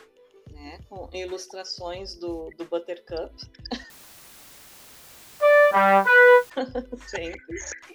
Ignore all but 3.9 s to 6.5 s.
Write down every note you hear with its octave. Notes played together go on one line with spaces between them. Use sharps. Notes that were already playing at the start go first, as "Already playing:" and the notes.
D5
G3
B4